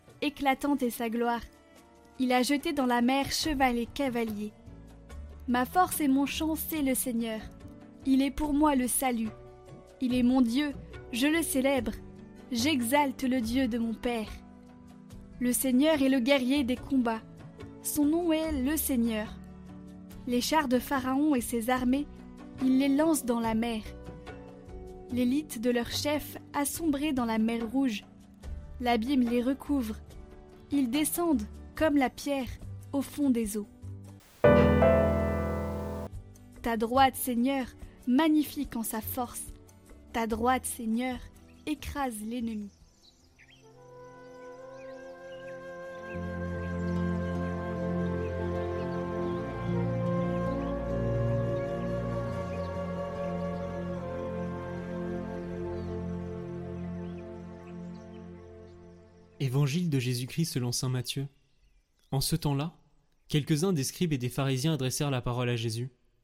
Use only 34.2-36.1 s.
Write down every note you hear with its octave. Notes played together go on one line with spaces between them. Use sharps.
E1 E2 D3 B4 D5
C5 E5